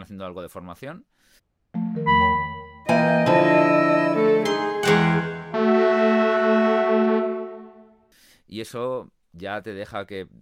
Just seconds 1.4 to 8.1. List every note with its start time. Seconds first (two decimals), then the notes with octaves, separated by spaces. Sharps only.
1.74 F3 A3
1.95 D#3 A#4
2.07 E2 F3 A3 B5
2.20 A#4 C#5 G5
2.89 E3 A#3 D#5 G5 G#5
3.26 D3 F3 E4 E6
4.14 A3 A4
4.45 D#4 G#4 C6
4.83 E2 G#3 F#5 G5
5.54 A3 F#4 E5